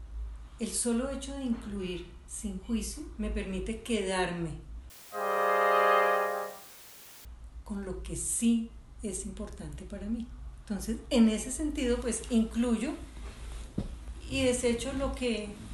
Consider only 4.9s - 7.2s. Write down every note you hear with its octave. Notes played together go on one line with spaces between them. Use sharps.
G3 G#4 C5 D#5 F5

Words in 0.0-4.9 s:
el solo hecho de incluir sin juicio me permite quedarme